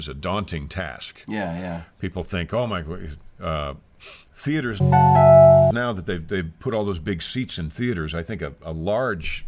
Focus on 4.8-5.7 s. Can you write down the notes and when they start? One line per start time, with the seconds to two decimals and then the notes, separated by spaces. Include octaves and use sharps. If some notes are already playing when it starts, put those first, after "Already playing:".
Already playing: F#2 C#3
4.92 F#5 A5
5.15 E5 G#5